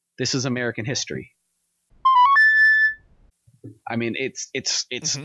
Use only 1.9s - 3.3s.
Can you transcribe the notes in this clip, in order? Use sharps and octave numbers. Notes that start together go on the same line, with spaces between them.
C6
B5
C#6
A6